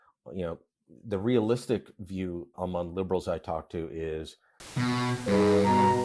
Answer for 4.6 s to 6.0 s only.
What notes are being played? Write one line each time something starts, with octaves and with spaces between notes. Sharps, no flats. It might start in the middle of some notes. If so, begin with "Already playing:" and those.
B2
G2 D#4 G#4 B4
B2 A#5